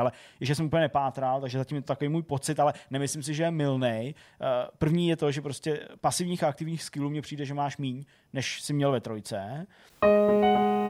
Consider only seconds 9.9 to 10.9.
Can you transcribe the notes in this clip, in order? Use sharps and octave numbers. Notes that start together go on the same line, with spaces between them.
G#3 D#5
G#3
F#5
G#3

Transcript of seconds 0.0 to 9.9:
ale ještě jsem úplně nepátral, takže zatím je to takový můj pocit, ale nemyslím si, že je milný. Eh, první je to, že prostě pasivních a aktivních skillů mně přijde, že máš míň, než si měl ve trojce.